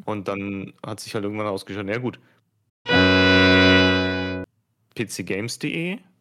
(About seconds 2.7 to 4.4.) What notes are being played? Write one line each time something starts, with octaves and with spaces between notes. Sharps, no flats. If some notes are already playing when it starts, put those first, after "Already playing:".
F#2 B4